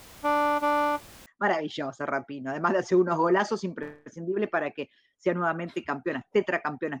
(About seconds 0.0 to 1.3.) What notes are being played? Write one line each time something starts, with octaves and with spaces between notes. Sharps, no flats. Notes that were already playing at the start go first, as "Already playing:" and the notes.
D4
D4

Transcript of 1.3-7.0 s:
Maravillosa Rapino, además de hacer unos golazos imprescindibles para que sea nuevamente campeona, tetracampeona de